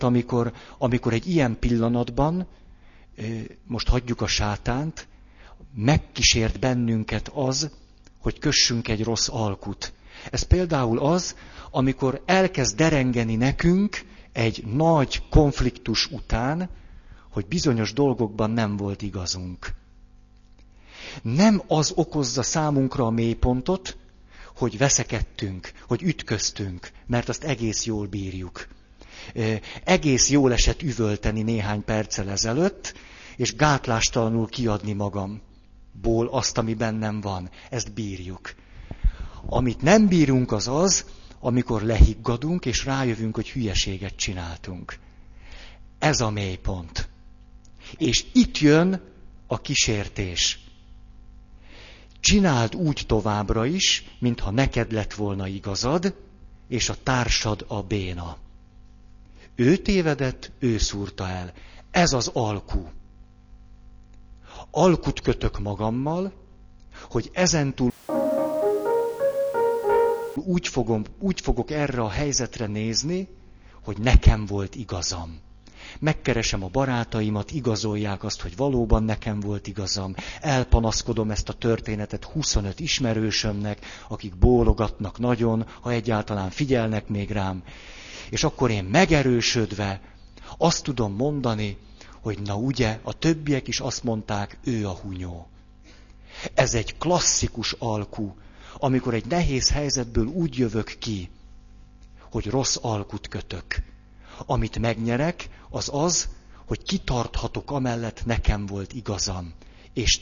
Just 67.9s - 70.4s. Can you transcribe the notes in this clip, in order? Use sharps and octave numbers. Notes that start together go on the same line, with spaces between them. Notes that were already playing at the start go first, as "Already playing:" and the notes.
D#4
C#4
D#4
G#4
A#4
C#5
A#4
G#4
A#4